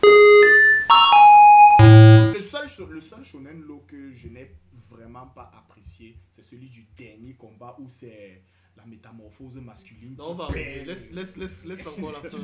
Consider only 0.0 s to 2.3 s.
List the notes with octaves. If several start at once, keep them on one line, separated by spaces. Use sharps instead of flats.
G#4
A6
A#5 C#6 E6
G#5
A2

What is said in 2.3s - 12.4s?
le, seul, sho- le seul shonen law que je n'ai vraiment pas apprécié, c'est celui du dernier combat où c'est la métamorphose masculine. Non, on qui va. Laisse, laisse, laisse, laisse encore la fin.